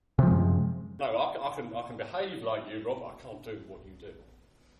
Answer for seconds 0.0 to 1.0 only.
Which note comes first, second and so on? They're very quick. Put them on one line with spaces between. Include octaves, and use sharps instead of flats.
C3 F3 G#3 F#2